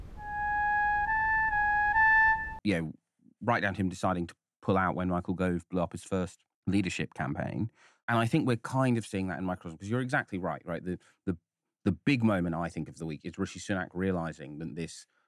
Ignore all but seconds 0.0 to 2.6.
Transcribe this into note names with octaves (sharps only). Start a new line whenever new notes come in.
G#5
A5
G#5
A5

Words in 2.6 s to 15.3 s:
you know, right down to him deciding to pull out when Michael Gove blew up his first leadership campaign. And I think we're kind of seeing that in microcosm because you're exactly right, right? The the the big moment I think of the week is Rishi Sunak realizing that this